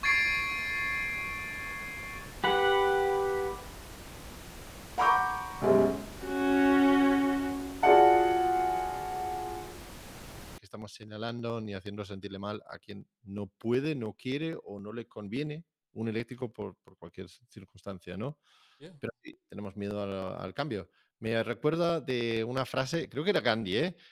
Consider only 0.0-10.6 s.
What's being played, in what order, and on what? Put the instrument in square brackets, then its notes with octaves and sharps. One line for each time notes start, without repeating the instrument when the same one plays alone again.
[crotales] C#6 G#6 A6 C7 D7
[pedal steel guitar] G4 B4 F#5
[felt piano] F#5 A#5 B5 C#6 D6 G6
B1 F#2 B2 G3 G#3
[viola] C#4 F#4
[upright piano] F4 F#4 G#4 D5 F#5 A5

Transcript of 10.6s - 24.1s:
estamos señalando ni haciendo sentirle mal a quien no puede, no quiere o no le conviene un eléctrico por, por cualquier circunstancia, ¿no? Pero sí, tenemos miedo al, cambio. Me recuerda de una frase, creo que era Gandhi, ¿eh?